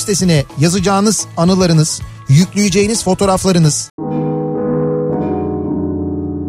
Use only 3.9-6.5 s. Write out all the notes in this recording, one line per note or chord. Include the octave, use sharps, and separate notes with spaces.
D#3 G#3 B3
D#3 G#3 B3
F2 D3 G#3 D#4 F#4
F2 D3 G#3 D#4 F#4